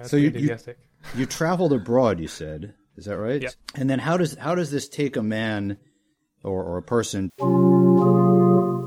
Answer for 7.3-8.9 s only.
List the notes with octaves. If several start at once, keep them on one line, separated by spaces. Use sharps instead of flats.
C3 F#3 C#4 F4
C3 F#3 A#3 F4 G#4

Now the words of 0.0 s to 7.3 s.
So so you- you- You traveled abroad, you said. Is that right? Yep. And then how does how does this take a man or, or a person